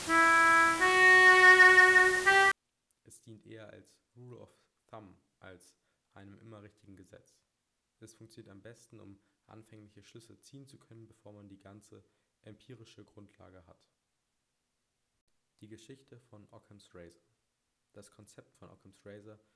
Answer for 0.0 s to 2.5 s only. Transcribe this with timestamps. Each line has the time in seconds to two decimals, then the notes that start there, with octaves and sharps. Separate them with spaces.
0.08 E4
0.81 F#4
2.26 G4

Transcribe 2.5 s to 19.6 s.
Es dient eher als Rule of Thumb als einem immer richtigen Gesetz. Es funktioniert am besten, um anfängliche Schlüsse ziehen zu können, bevor man die ganze empirische Grundlage hat. Die Geschichte von Occam's Razor. Das Konzept von Occam's Razor